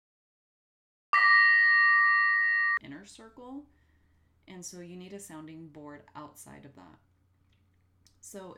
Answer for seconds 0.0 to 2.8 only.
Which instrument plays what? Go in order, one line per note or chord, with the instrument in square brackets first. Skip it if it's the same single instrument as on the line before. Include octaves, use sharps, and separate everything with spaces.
[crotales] D6 A#6 B6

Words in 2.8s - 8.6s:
inner circle. And so you need a sounding board outside of that. So